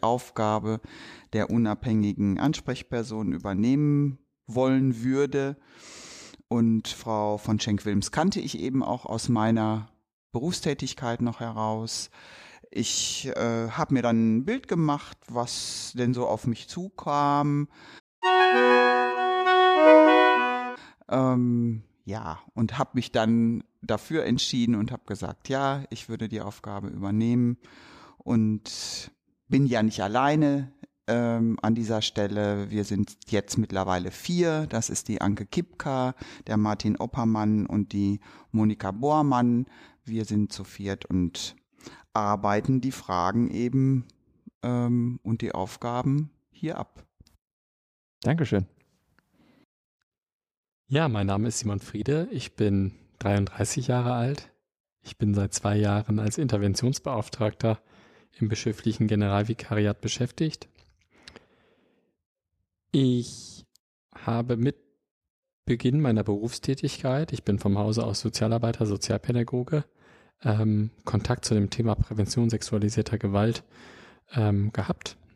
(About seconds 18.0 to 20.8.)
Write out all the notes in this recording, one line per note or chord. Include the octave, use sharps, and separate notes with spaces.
F#4 A#5
G#5
B3 G5
G#5
F#4
F#4
F#4 F#5
D#4
B4
F#4 B4
B3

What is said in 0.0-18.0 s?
Aufgabe der unabhängigen Ansprechperson übernehmen wollen würde. Und Frau von Schenk-Wilms kannte ich eben auch aus meiner Berufstätigkeit noch heraus. Ich äh, habe mir dann ein Bild gemacht, was denn so auf mich zukam.